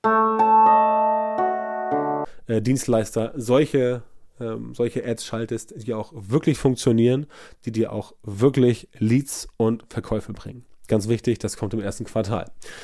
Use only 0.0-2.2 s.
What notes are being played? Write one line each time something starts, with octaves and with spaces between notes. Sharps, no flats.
A3
A5
D#5
F#4
D3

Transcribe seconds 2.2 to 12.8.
äh, Dienstleister solche ähm, solche Ads schaltest, die auch wirklich funktionieren, die dir auch wirklich Leads und Verkäufe bringen. Ganz wichtig, das kommt im ersten Quartal.